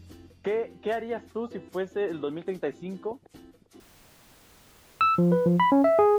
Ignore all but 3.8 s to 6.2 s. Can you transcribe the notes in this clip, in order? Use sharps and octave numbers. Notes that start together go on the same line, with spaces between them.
E6
F3
B4
F3
B5
C#4
E5
G#4